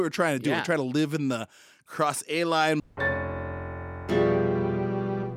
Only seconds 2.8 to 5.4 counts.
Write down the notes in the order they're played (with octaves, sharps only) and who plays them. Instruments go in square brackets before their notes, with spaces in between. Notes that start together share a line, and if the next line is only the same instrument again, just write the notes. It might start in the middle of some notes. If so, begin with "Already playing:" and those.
[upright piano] F1 C#4 A6
[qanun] B2 F3 C#6 [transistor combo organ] G3 [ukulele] G#4 D5 E5